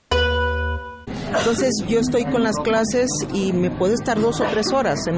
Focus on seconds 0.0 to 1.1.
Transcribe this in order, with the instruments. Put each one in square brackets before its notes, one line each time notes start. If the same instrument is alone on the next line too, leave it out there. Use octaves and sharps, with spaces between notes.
[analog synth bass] D#2 [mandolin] B4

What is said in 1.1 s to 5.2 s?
Entonces yo estoy con las clases y me puedo estar dos o tres horas en